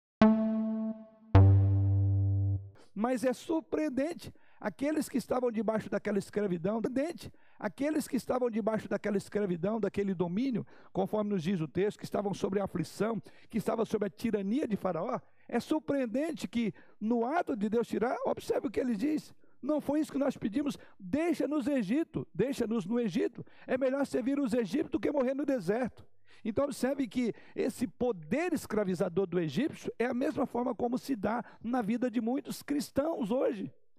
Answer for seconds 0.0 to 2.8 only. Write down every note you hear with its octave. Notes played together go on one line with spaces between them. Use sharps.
A3
G2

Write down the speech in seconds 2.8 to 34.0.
mas é surpreendente aqueles que estavam debaixo daquela escravidão, aqueles que estavam debaixo daquela escravidão, daquele domínio, conforme nos diz o texto, que estavam sobre a aflição, que estavam sob a tirania de Faraó, é surpreendente que no ato de Deus tirar, observe o que ele diz. Não foi isso que nós pedimos. Deixa-nos Egito, deixa-nos no Egito. É melhor servir os egípcios do que morrer no deserto. Então observe que esse poder escravizador do egípcio é a mesma forma como se dá na vida de muitos cristãos hoje.